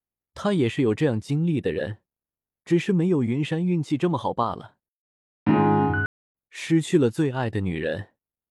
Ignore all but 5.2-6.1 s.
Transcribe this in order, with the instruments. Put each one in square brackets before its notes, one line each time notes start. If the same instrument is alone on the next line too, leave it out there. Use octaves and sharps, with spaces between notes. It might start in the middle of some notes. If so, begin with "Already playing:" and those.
[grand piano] G#2 G#3 [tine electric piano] D#3 C#4 F4
[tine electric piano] G2 F#6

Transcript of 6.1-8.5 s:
失去了最爱的女人，